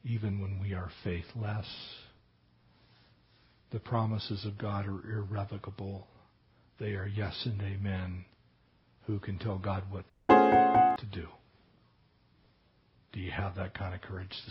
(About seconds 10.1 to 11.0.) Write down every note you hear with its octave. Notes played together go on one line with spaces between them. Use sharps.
A3 C#4 F4 G#4 C5 F#5
F#5
F#5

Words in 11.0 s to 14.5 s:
to do? Do you have that kind of courage to